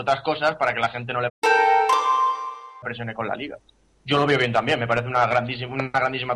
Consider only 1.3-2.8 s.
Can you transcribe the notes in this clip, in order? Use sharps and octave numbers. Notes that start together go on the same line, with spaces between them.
A4 A#4 G5
C6 D6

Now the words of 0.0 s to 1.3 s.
otras cosas para que la gente no le